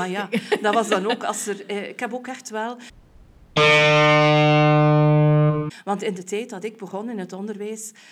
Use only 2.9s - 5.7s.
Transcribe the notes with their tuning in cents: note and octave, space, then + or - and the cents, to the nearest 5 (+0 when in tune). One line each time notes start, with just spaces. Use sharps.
D3 +45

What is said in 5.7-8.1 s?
Want in de tijd dat ik begon in het onderwijs,